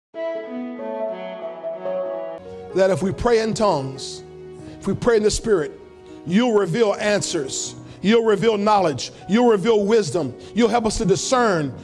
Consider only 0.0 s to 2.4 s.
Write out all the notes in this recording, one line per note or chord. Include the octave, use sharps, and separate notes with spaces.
E4 A4
A4
B3
E4
A3 C#5
E5
F#3
E5
E3 E5
E5
F#3
C#5
E3 E4